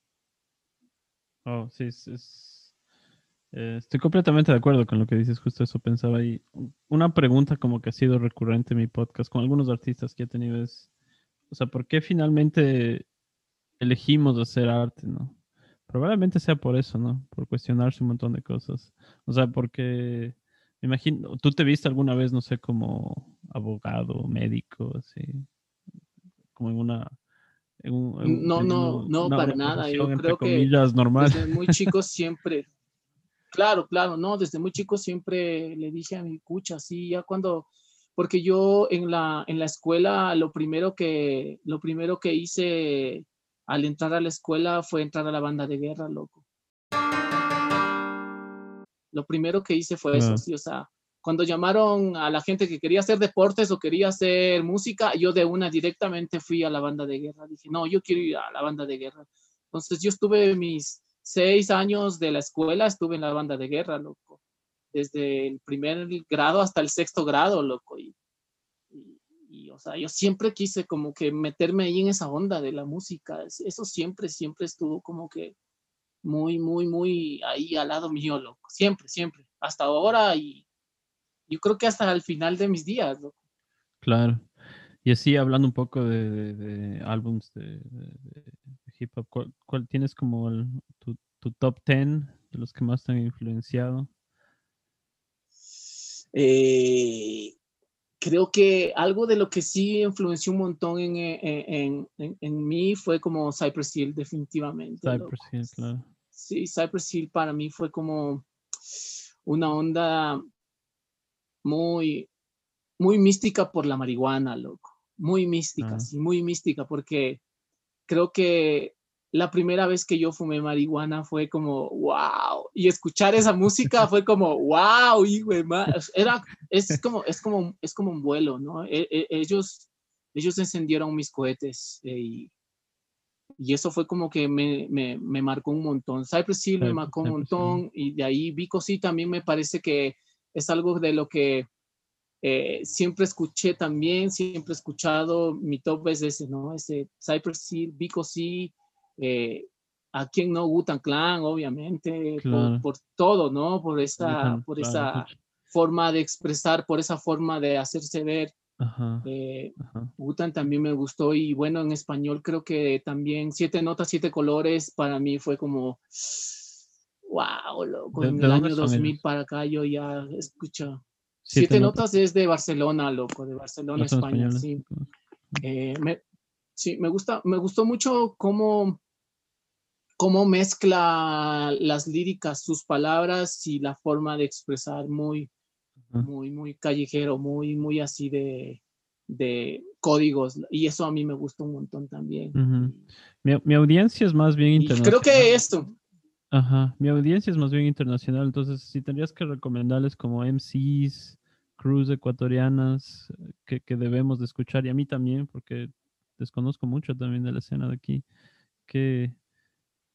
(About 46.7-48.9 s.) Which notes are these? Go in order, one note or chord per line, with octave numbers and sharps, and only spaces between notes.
A#3 D4
C4 D#4
A#3 D4
A#3 D4
G3 A#3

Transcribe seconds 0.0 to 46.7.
Oh, sí, eh, estoy completamente de acuerdo con lo que dices, justo eso pensaba ahí. Una pregunta como que ha sido recurrente en mi podcast con algunos artistas que he tenido es, o sea, ¿por qué finalmente elegimos hacer arte, no? Probablemente sea por eso, ¿no? Por cuestionarse un montón de cosas. O sea, porque me imagino, ¿tú te viste alguna vez, no sé, como abogado, médico, así? Como en una... no, no, no, para nada. Yo creo que normal. desde muy chico siempre, claro, claro, no, desde muy chico siempre le dije a mi cucha, sí, ya cuando, porque yo en la, en la escuela lo primero que, lo primero que hice al entrar a la escuela fue entrar a la banda de guerra, loco.